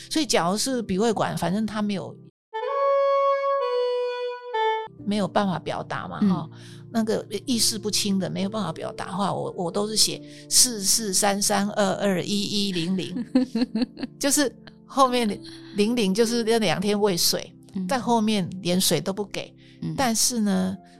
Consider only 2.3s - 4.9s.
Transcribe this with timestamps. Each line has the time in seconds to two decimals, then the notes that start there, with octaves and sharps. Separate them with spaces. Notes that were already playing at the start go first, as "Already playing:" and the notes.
2.54 A4
2.62 B4
2.68 C#5
3.60 B4
4.54 A4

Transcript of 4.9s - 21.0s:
没有办法表达嘛，哈、嗯，那个意识不清的没有办法表达的话，我我都是写四四三三二二一一零零，就是后面零零就是那两天喂水，嗯、在后面连水都不给，嗯、但是呢，